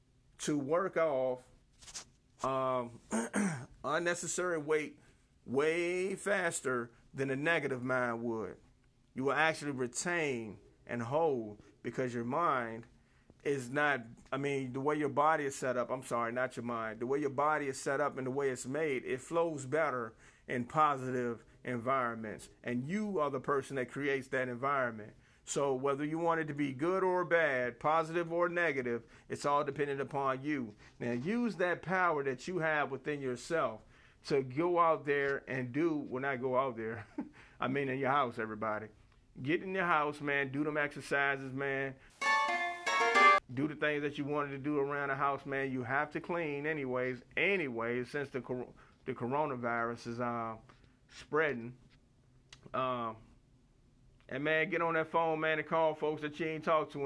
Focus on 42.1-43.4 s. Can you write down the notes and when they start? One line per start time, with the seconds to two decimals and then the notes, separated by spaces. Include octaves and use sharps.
42.21 C#5 D5 A5
42.48 F4
42.86 C#5 E5 A#5 C#6
43.00 F4 A#4
43.15 G4 G#4 D5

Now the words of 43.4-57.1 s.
Do the things that you wanted to do around the house, man. You have to clean, anyways. Anyways, since the the coronavirus is uh, spreading. Um, and man, get on that phone, man, and call folks that you ain't talked to